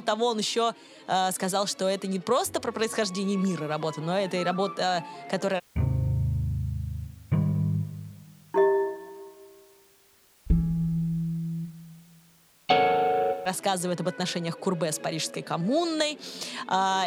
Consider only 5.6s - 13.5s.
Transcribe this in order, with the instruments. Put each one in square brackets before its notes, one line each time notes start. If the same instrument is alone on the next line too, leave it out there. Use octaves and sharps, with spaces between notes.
[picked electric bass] D#2 G#2 C3
G#2 D#3 G3
[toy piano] E4 G4 D#5
[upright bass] E3
[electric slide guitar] A4 A#4 C#5 F#5